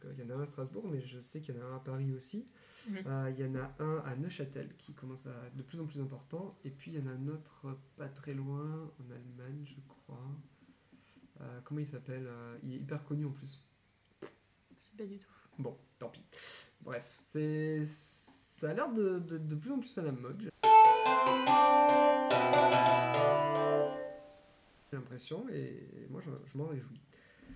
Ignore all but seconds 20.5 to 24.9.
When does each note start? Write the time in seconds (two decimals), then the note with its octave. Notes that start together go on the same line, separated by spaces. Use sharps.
20.63 A3 A4
20.85 B4
21.06 C4 C5
21.26 B4
21.47 C4 D4
21.89 C4
22.30 B2 E4
22.53 D4
22.58 E4
22.72 B2
22.86 E4
23.14 D3
23.55 C4